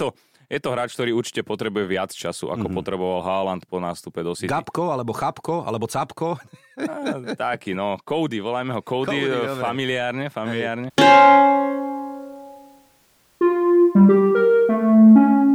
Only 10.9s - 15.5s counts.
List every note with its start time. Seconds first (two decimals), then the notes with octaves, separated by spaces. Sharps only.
10.98 C#4 C5
13.41 F4
13.95 G3
14.09 G4
14.35 A#4
14.69 A3
15.16 C#4